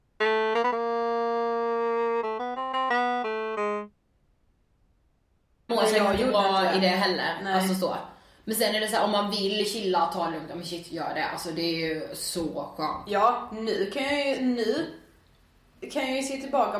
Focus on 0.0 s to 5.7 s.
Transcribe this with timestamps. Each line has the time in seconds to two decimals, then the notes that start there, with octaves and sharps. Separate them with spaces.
0.20 A3
0.55 A#3
0.64 B3
0.72 A#3
2.23 A3
2.39 B3
2.56 C4
2.73 C4
2.90 B3
3.24 A3
3.57 G#3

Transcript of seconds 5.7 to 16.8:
mår sig inte bra i det heller. Nej. Alltså så. Men sen är det så här, om man vill chilla och ta det lugnt, men shit gör det. Alltså det är ju så skönt. Ja, nu kan jag ju, nu kan jag ju se tillbaka